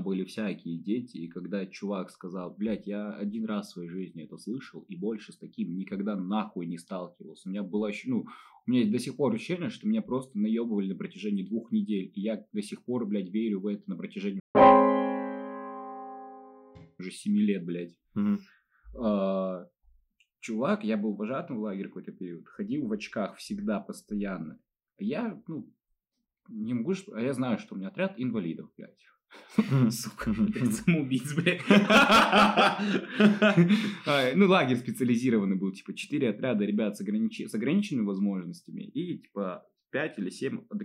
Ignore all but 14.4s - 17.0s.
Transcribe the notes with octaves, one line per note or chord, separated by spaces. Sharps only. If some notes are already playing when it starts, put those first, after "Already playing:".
G#3 C4 C#5 G5 B5 C6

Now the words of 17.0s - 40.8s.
уже семи лет, блядь. Mm-hmm. А, чувак, я был вожатым в лагере какой-то период, ходил в очках всегда, постоянно. Я, ну, не могу, а я знаю, что у меня отряд инвалидов, блядь. Сука, самоубийц, блядь. Ну, лагерь специализированный был, типа, четыре отряда ребят с ограниченными возможностями и, типа, пять или семь